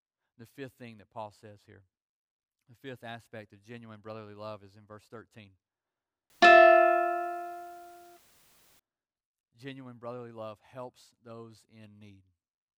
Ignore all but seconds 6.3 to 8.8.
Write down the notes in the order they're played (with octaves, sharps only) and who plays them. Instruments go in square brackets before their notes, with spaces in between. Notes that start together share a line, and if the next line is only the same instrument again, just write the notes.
[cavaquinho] F4 E5